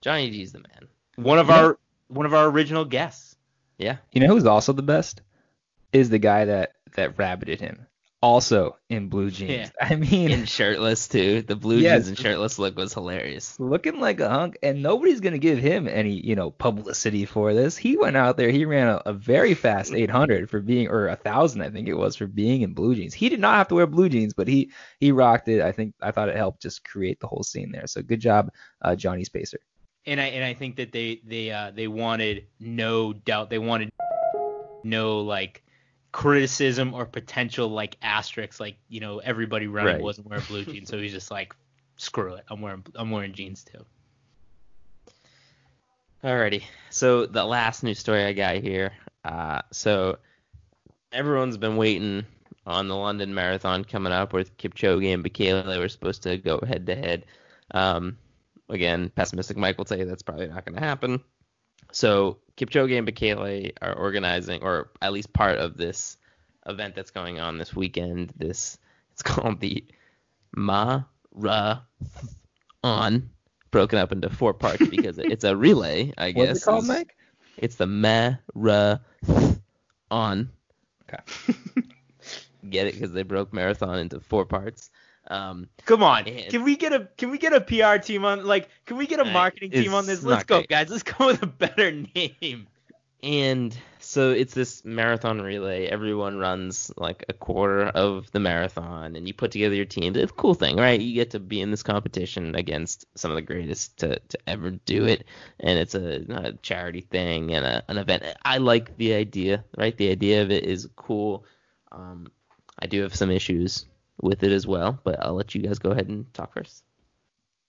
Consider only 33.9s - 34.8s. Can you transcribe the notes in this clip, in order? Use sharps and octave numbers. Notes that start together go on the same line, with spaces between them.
F5
E5
F5
G#4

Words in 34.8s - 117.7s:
no like criticism or potential like asterisks like you know everybody running Right. wasn't wearing blue jeans so he's just like screw it I'm wearing I'm wearing jeans too. Alrighty. So the last news story I got here. Uh, so everyone's been waiting on the London Marathon coming up with Kipchoge and Bekele. They were supposed to go head to head. Um, again, pessimistic Mike will tell you that's probably not going to happen. So Kipchoge and Bekele are organizing, or at least part of this event that's going on this weekend. This it's called the Marathon, broken up into four parts because it's a relay. I guess. What's it called, Mike? It's the Marathon. Okay. Get it? Because they broke marathon into four parts. Um, Come on, And- can we get a can we get a PR team on like can we get a Uh, marketing team on this? Let's go great. guys, let's go with a better name. and so it's this marathon relay. Everyone runs like a quarter of the marathon, and you put together your team. It's a cool thing, right? You get to be in this competition against some of the greatest to, to ever do it, and it's a, a charity thing and a, an event. I like the idea, right? The idea of it is cool. Um, I do have some issues with it as well, but I'll let you guys go ahead and talk first.